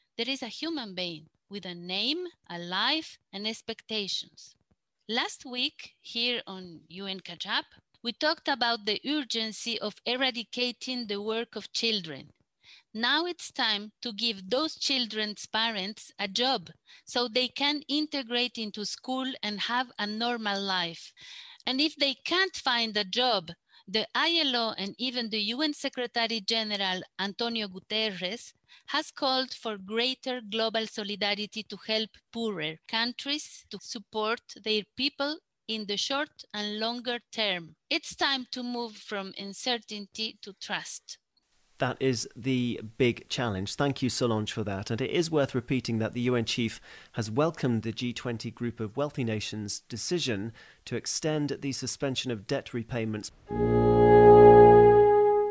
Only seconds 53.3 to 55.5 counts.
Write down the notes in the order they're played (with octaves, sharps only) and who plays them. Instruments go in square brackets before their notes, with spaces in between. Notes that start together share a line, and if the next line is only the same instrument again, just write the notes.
[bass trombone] A#1 [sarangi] G#4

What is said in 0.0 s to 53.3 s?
there is a human being with a name, a life, and expectations. Last week, here on UN Catch Up, we talked about the urgency of eradicating the work of children. Now it's time to give those children's parents a job so they can integrate into school and have a normal life. And if they can't find a job, the ILO and even the UN Secretary General Antonio Guterres has called for greater global solidarity to help poorer countries to support their people in the short and longer term. It's time to move from uncertainty to trust. That is the big challenge. Thank you, Solange, for that. And it is worth repeating that the UN chief has welcomed the G20 group of wealthy nations' decision to extend the suspension of debt repayments